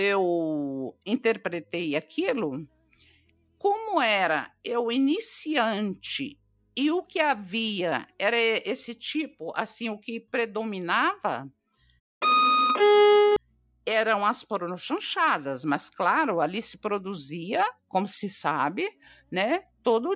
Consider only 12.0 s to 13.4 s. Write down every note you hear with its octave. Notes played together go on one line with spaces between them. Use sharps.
D#6
G#4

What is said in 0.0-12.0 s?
eu interpretei aquilo. Como era eu iniciante e o que havia era esse tipo, assim, o que predominava